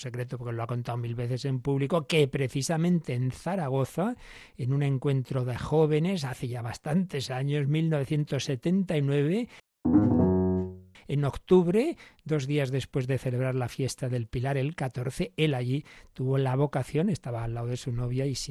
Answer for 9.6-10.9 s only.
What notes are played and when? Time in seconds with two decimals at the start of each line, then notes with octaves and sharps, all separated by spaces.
9.85 E2
9.93 G#2
10.02 B2
10.10 E2
10.19 F#2